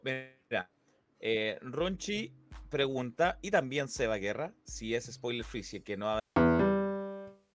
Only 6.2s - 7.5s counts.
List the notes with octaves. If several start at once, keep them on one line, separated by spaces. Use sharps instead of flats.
E2
G3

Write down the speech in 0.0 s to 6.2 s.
Mira, eh, Ronchi pregunta, y también Seba Guerra, si es spoiler free, si es que no va a